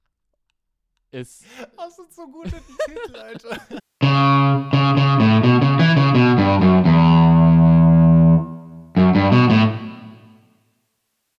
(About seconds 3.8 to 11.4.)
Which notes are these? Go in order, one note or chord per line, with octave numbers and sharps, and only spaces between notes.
C#3
C#3
C#3
A2
B2
C#3
E3
C#3
B2
G2
F#2
E2
F#2
G2
B2
A2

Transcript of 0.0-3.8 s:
Ist, Das sind so gute Titel, Alter.